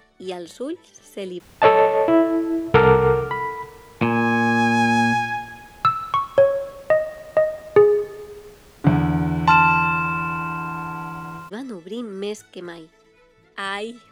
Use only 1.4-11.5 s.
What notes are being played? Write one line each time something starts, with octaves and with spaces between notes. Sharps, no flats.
A4 C#5 D#5 A5
E4
C2 A4 A#4 F#5 D6 F6
B5
A#2 G#5
E6
C#6
C#5
D#5
D#5
G#4
E2 D3
A5 C6 F6 E7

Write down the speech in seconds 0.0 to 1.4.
i els ulls se li